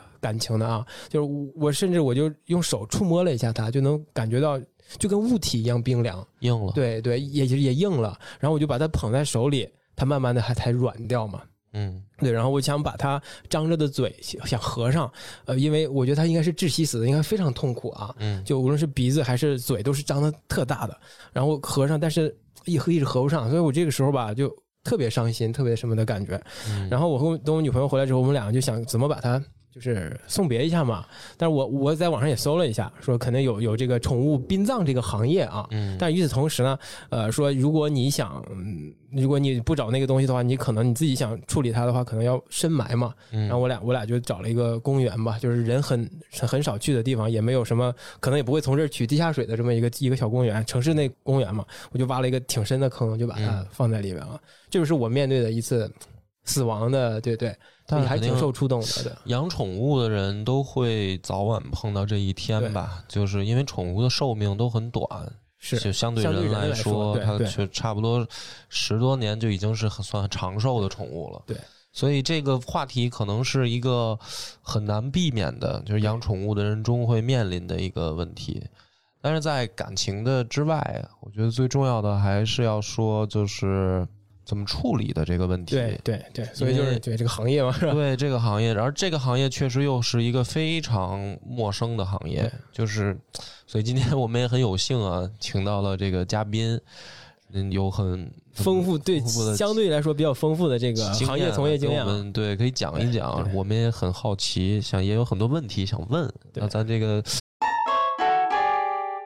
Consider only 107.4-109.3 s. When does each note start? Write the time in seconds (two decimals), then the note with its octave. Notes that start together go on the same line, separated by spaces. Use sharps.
107.62 A5 A#5
107.86 C5 C#5 E5
108.18 E4 F#4 A4
108.50 G4 G#4 D5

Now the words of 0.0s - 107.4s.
感情的啊。就是我甚至我就用手触摸了一下它，就能感觉到就跟物体一样冰凉，硬了。对对，也也硬了。然后我就把它捧在手里，它慢慢的还才软掉嘛。嗯，对，然后我想把它张着的嘴想合上，呃，因为我觉得它应该是窒息死的，应该非常痛苦啊。嗯，就无论是鼻子还是嘴都是张的特大的，然后合上，但是一合一直合不上，所以我这个时候吧就特别伤心，特别什么的感觉。然后我和等我女朋友回来之后，我们两个就想怎么把它。就是送别一下嘛，但是我我在网上也搜了一下，说可能有有这个宠物殡葬这个行业啊，嗯，但与此同时呢，呃，说如果你想，如果你不找那个东西的话，你可能你自己想处理它的话，可能要深埋嘛，然后我俩我俩就找了一个公园吧，就是人很很少去的地方，也没有什么，可能也不会从这儿取地下水的这么一个一个小公园，城市内公园嘛，我就挖了一个挺深的坑，就把它放在里面了，这就是我面对的一次。死亡的，对对，但还挺受触动的。养宠物的人都会早晚碰到这一天吧？就是因为宠物的寿命都很短，是就相对人来说，它就差不多十多年就已经是很算长寿的宠物了。对，所以这个话题可能是一个很难避免的，就是养宠物的人终会面临的一个问题。但是在感情的之外，我觉得最重要的还是要说，就是。怎么处理的这个问题？对对对，所以就是对这个行业嘛，是吧？对这个行业，然后这个行业确实又是一个非常陌生的行业，就是，所以今天我们也很有幸啊，请到了这个嘉宾，嗯，有很丰富对相对来说比较丰富的这个行业从业经验，对，可以讲一讲。我们也很好奇，想也有很多问题想问，那咱这个